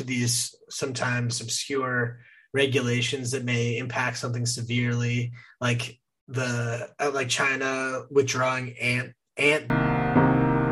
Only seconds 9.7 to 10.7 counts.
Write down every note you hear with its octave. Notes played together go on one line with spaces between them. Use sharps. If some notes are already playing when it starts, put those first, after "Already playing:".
Already playing: C2 C3 D#3 A#3
C2 C3 D#3 A#3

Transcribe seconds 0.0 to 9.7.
to these sometimes obscure regulations that may impact something severely, like the like China withdrawing Ant Ant